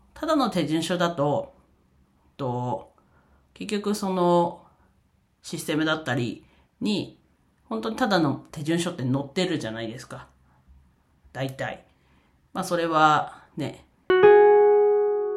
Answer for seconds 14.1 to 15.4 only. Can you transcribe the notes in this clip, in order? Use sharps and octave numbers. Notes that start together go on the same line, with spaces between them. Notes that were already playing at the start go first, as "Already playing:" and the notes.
Already playing: F#4
G#4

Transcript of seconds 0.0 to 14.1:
ただの手順書だと、と、結局その、システムだったりに、本当にただの手順書って載ってるじゃないですか。大体。まあそれはね、